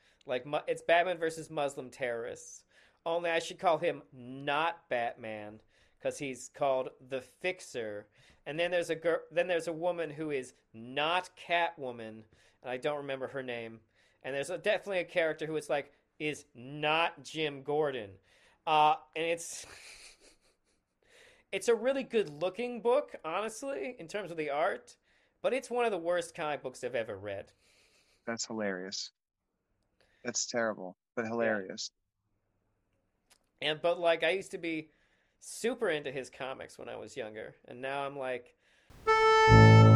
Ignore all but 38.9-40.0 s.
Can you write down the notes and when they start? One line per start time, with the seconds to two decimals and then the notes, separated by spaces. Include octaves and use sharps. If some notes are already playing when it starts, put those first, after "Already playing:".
39.07 A4
39.49 A1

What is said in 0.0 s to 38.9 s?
Like it's Batman versus Muslim terrorists. Only I should call him not Batman because he's called the Fixer. And then there's a girl, then there's a woman who is not Catwoman, and I don't remember her name. And there's a, definitely a character who is like is not Jim Gordon, uh, and it's it's a really good looking book, honestly, in terms of the art. But it's one of the worst comic books I've ever read. That's hilarious. That's terrible, but hilarious. Yeah. And but like I used to be super into his comics when I was younger, and now I'm like,